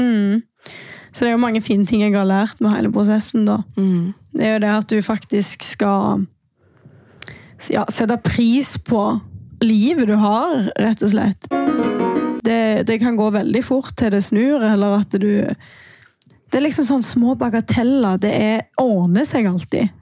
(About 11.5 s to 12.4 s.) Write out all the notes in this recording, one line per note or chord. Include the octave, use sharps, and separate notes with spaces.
C#4 F4
B3 D#4
A#3
G#3 B3
F#3 A#3
B3 D#4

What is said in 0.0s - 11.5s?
Mm. Så det er jo mange fine ting jeg har lært med hele prosessen. da. Mm. Det er jo det at du faktisk skal ja, sette pris på livet du har, rett og slett.